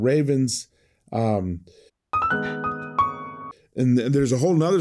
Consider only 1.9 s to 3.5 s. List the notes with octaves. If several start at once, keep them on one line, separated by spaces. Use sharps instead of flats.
D#6
E6
D#3 G#3 B3 F#6
D#6
C#6